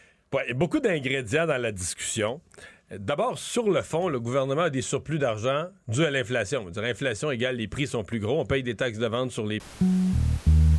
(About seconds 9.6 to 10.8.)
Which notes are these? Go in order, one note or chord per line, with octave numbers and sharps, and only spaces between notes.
F#3
D#1
D#2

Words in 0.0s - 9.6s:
Ouais, beaucoup d'ingrédients dans la discussion. D'abord, sur le fond, le gouvernement a des surplus d'argent dû à l'inflation. L'inflation égale les prix sont plus gros, on paye des taxes de vente sur les